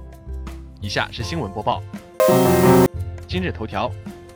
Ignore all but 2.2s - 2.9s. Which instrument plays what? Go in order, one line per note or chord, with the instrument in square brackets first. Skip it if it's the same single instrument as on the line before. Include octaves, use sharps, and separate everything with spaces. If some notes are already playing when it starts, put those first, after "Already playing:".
Already playing: [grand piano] C5 D#5
C3 F#3
F2
C3 F#3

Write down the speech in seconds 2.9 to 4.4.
今日头条：